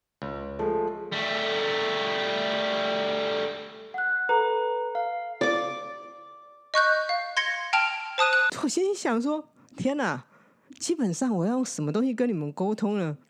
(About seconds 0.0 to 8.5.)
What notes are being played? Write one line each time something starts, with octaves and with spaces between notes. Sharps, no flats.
C#2
F3 G#3 A3
G3 A3
F#5 F#6
A4 B4 A#5
F5
D5 D6
D#5 C#6 F#6 G6
F5
C6 G#6 A#6 C#7 G7
G5 A5 F6 D7 F7
C5 A5 D#6 F#6 D#7
F#6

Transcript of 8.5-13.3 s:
我心里想说，天哪！基本上我要用什么东西跟你们沟通呢？